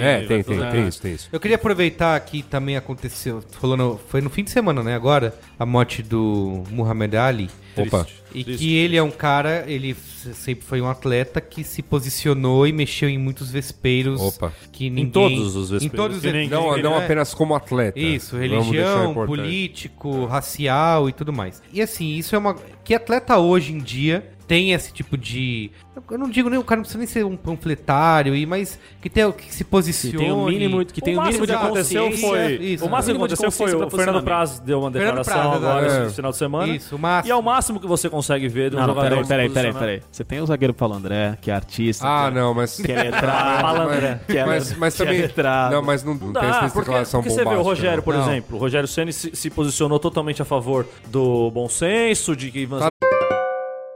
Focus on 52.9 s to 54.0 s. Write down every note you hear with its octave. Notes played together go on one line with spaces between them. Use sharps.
C5
D5
F5
F#5